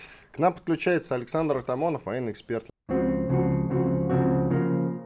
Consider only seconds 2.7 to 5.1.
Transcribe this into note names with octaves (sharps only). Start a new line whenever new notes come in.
C#2 C#3 F3 C4 F#4
C#2 C#3 F3 C4 F#4
C#2 C#3 F3 C4 F#4
C#2 C#3 F3 C4 F#4
C#3 F3 A#3